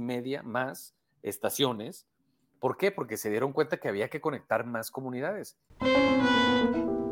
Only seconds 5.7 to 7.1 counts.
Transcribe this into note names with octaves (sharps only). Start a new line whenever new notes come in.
C4 C5
C#4
C4
B3 B4
A#3
B3
A#3
E4
G4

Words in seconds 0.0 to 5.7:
media más estaciones. ¿Por qué? Porque se dieron cuenta que había que conectar más comunidades